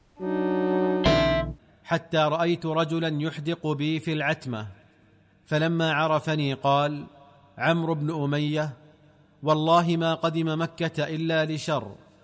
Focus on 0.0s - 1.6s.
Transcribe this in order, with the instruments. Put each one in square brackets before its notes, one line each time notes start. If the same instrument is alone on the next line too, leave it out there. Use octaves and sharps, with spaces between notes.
[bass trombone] F#3 [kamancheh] D4 D#4
[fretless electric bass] B1 D3 E3 [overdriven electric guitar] E5 C6